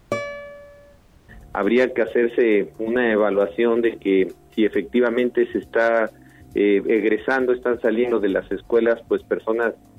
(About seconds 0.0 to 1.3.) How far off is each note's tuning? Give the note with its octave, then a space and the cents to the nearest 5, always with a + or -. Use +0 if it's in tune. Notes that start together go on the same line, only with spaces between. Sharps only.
D5 -35